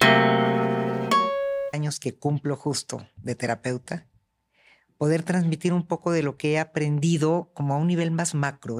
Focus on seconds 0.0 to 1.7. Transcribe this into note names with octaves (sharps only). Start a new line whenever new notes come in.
C3 F#3 A3 A#3
C#5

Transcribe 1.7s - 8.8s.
años que cumplo justo de terapeuta, poder transmitir un poco de lo que he aprendido como a un nivel más macro.